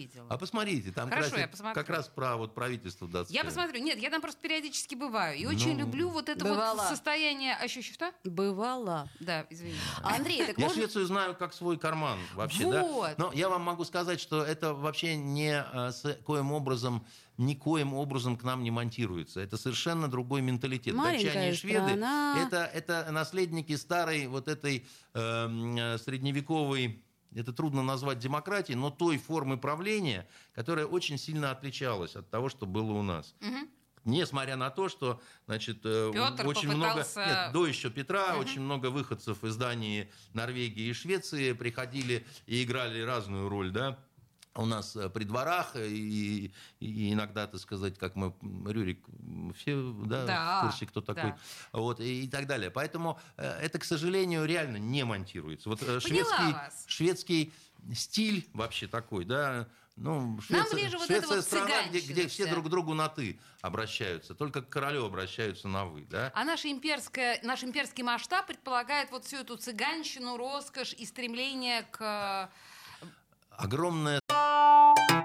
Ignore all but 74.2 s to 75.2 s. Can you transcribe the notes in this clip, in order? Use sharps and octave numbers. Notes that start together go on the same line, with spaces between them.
D4
G5
E3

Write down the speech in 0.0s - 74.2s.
видела. А посмотрите, там Хорошо, как, раз, я посмотрю. как раз про вот правительство датское. Я посмотрю. Нет, я там просто периодически бываю. И очень Ну, люблю вот это бывала. вот состояние ощущения. Что? Бывало. Да, извини. Андрей, так Я может... Швецию знаю как свой карман вообще, Вот. да. Но я вам могу сказать, что это вообще не э, коим образом, никоим образом к нам не монтируется. Это совершенно другой менталитет. Маленькая Датчане и шведы страна. это, это наследники старой вот этой эм, э, средневековой это трудно назвать демократией, но той формы правления, которая очень сильно отличалась от того, что было у нас. Несмотря на то, что значит, э, Петр очень много... попытался- Нет, до еще Петра очень много выходцев из Дании, Норвегии и Швеции приходили и играли разную роль, да, у нас э, при дворах и, и иногда, так сказать, как мы, Рюрик, все да, Да, в курсе, кто такой, да. вот, и, и так далее. Поэтому э, это, к сожалению, реально не монтируется. Вот э, Поняла шведский, вас. шведский стиль вообще такой, да, ну, Швеция, ближе вот Швеция вот страна, где, где все друг к другу на «ты» обращаются, только к королю обращаются на «вы», да. А наша имперская, наш имперский масштаб предполагает вот всю эту цыганщину, роскошь и стремление к... огромная